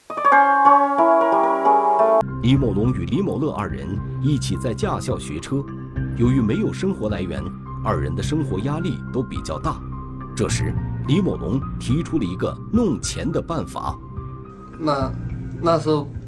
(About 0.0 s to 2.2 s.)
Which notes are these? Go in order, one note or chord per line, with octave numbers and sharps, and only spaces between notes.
D#5
D5
C#5
C#4 C5
C#4 C#5
E4 A#4
A#4
G3
A#4
C#4 G#4
A3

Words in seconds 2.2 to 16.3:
李某龙与李某乐二人一起在驾校学车，由于没有生活来源，二人的生活压力都比较大。这时，李某龙提出了一个弄钱的办法。那那时候